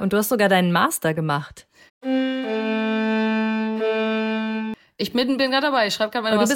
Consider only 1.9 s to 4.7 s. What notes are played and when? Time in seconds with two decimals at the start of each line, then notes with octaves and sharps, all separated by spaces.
2.04 C4
2.47 A3
3.78 A3